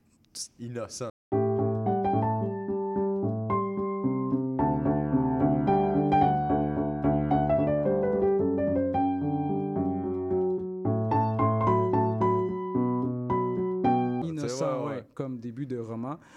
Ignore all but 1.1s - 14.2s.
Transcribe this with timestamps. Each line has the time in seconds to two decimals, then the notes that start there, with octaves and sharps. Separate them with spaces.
1.32 A2 G4
1.59 A2
1.86 G3 F#5
2.05 G5
2.13 A2
2.22 A5
2.41 G3
2.68 G3
2.96 G3
3.23 A2
3.50 G3 C6
3.77 G3
4.04 C3
4.32 C3
4.59 D2 A5
4.85 D2
5.13 C3
5.40 D2
5.67 G3 G5
5.94 D3
6.12 G5
6.21 D2 F#5
6.50 D2
6.76 D2
7.04 D2
7.31 D2 F#5
7.49 E5
7.58 D2
7.67 D5
7.85 G3 C5
8.03 B4
8.13 G3
8.22 G4
8.39 F#2 A4
8.58 D5
8.67 F#2
8.76 C5
8.94 F#2 G5
9.21 D3
9.49 G3
9.76 F#2
10.03 F#3
10.30 F#3
10.58 F#3
10.85 A2
11.11 A2 A5
11.39 A2 C6
11.61 C6
11.67 F#3 B5
11.93 A2 A5
12.20 F#3 B5
12.49 F#3
12.75 B2
13.03 B2
13.30 F#3 B5
13.57 F#3
13.84 B2 G5